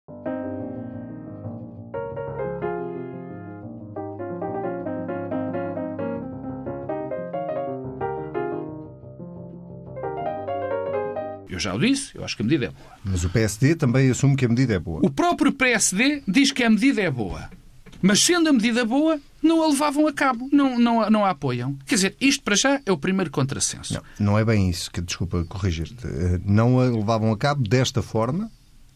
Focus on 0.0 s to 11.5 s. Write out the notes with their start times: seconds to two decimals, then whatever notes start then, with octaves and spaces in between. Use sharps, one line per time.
0.08 G1
0.26 G1 C4 D#4
0.43 G2
0.60 A#1
0.76 A#1
0.93 A#1
1.10 D#3
1.26 G#2
1.44 A#1
1.60 A#1
1.77 A#1
1.94 C#2 A#4 C#5
2.11 C#2
2.16 A#4 C#5
2.27 C#2
2.35 A#4
2.38 G#4 C5
2.44 F3
2.62 F3 F4 G#4
2.78 C3
2.95 C3
3.13 F3
3.29 G#2
3.46 G#2
3.62 A#1
3.80 G#2
3.96 G#2 D#4 G4
4.13 G#2
4.19 C#4 F4
4.30 F3
4.41 D#4 G4
4.47 A#1
4.54 G4
4.63 F3 C#4 F4
4.80 G#2
4.86 C4 D#4
4.97 F3
5.08 C#4 F4
5.14 G#2
5.31 G#1 C4 D#4
5.48 F3
5.53 C#4 F4
5.65 G#2
5.76 C4 D#4
5.82 G#2
5.99 F3 A#3 C#4
6.16 C#2
6.22 C4
6.32 C#2
6.43 C4
6.49 C#2
6.66 C#2 C#4 F4
6.83 C#2
6.89 D#4 G4
7.00 C3
7.11 C5 D#5
7.17 F3
7.33 D#3 C#5 F5
7.49 C3 D#5
7.56 C#5 F5
7.67 C3
7.84 C#2
8.00 C#2 G4 A#4
8.17 D#3
8.34 C3 F4 G#4
8.52 D#3
8.68 C2
8.85 C2
9.02 C2
9.19 F3
9.36 C2
9.53 F3
9.69 C2
9.86 C2
9.96 C5
10.03 D#3 G4 A#4
10.17 G1 F5
10.26 D#5 G5
10.37 G2
10.48 C#5 F5
10.54 G2
10.62 C5
10.71 G2 A#4 C#5
10.86 G1 C#5
10.93 G#4 C5
11.05 G1
11.16 D#5 G5
11.21 G2